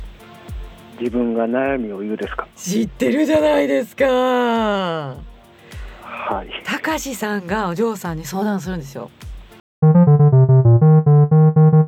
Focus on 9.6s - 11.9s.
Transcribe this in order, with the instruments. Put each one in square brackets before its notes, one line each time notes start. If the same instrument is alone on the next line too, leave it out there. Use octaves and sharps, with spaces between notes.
[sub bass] D#3
F3
D3
D3
C3
C3
A#2
D#3
D3
D#3
D#3
D#3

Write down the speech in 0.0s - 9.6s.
自分が悩みを言うですか？知ってるじゃないですかはい。高志さんがお嬢さんに相談するんですよ